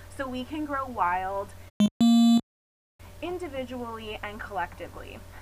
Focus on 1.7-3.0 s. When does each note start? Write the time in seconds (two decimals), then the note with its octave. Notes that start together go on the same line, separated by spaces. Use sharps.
1.80 G#3
2.01 A#3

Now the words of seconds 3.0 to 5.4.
individually and collectively.